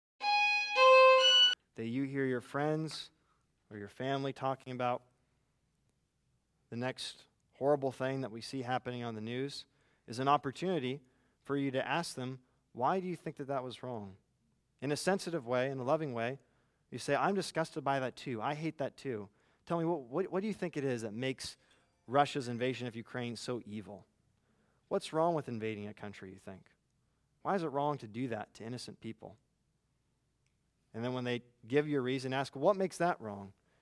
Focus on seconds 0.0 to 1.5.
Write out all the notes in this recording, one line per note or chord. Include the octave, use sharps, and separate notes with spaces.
G#5
C5
F#6